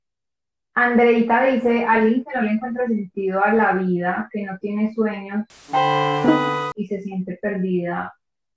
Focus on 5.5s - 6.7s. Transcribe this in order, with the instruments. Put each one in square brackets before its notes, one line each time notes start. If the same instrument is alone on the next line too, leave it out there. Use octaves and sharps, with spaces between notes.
[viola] D3 [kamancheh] C5 B5 [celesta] G5
[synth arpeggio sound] B3 C4 D#4 [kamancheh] B4 D#6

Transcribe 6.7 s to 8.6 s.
y se siente perdida,